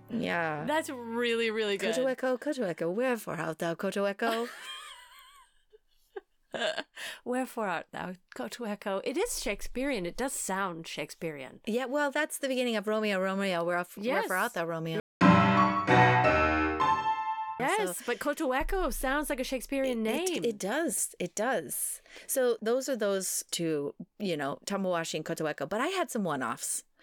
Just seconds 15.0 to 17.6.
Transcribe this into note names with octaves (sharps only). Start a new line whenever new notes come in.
B1 G2 G3 C6 E6
C#6
B1 B2 F#5 A5 A#6
D#2 D#4 E6 E7
A5 C6